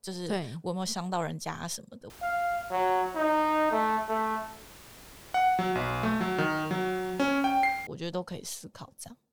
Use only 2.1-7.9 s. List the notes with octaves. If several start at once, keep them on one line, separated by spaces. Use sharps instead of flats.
F5
F#3
D#4
A3
A3
F#5
F#3
B1
A3
F#3
D#3
F#3
C#4
G5
C7